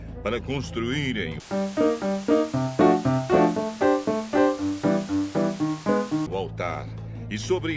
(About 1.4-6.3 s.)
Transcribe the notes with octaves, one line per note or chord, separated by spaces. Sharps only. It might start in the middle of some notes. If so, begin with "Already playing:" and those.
G3
A#3 D#4
G3
A#3 D#4
C3
F3 A3 D4 F#4
C3
F3 A3 D4 F#4
A3
D4 G4 C5
A3
D4 G4 C5
G2
E3 G3 B3
G2
E3 G3 B3
D#3
G#3 B3
D#3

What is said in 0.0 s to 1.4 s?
para construírem